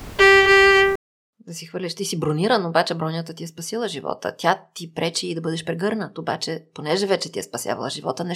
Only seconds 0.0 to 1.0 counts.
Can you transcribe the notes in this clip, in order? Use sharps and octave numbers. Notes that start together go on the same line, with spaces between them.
G4
G4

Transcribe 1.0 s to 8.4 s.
Да си хвърлиш, ти си брониран, обаче бронята ти е спасила живота. Тя ти пречи и да бъдеш прегърнат, обаче, понеже вече ти е спасявала живота, не